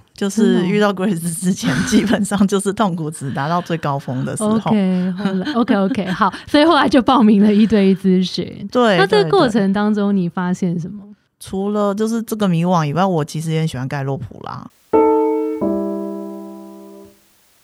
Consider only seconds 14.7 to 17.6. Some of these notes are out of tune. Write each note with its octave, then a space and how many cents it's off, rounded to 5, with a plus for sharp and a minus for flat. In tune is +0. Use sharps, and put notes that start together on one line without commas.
D#4 +0 A4 +10
G3 +25 E4 +0 D5 +5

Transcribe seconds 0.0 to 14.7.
就是遇到 Grace 之前，基本上就是痛苦值达到最高峰的时候。OK，OK，OK，好，所以后来就报名了一对一咨询。对，那这个过程当中，你发现什么？除了就是这个迷惘以外，我其实也很喜欢盖洛普啦。